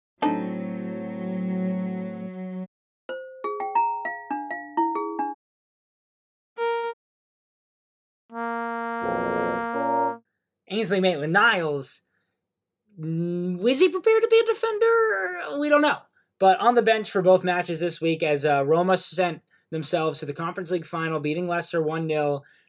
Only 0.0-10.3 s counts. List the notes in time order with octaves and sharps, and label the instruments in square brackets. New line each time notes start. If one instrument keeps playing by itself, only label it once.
[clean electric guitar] A2 C4 [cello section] F#3 [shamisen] D4 D#4 A4
[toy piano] C5
G#4
G5
A#5
F5
D4
F5
E4
G#4
D4
[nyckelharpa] A#4
[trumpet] A#3
[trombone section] B1 F2
A#2 C#4 A#4